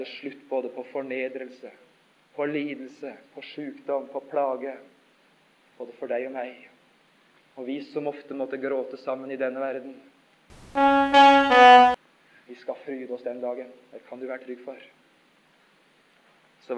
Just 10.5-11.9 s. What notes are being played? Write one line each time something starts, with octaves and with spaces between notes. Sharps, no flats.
C#4
C#4
B3